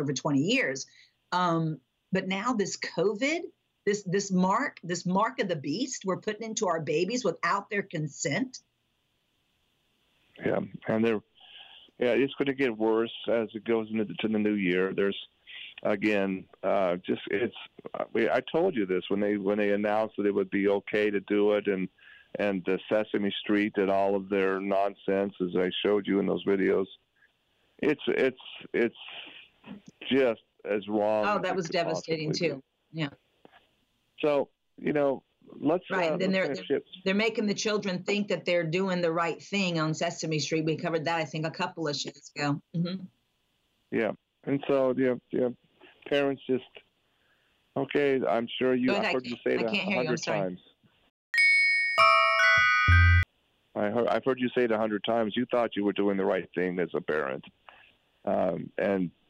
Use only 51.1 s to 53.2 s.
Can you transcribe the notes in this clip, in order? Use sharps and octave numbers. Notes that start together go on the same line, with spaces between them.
A#6 C#7
E5 C#6 D#6 E6 D7
F#6 B6
F2 G6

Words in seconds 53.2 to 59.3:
I heard, I've heard you say it a hundred times. You thought you were doing the right thing as a parent, um, and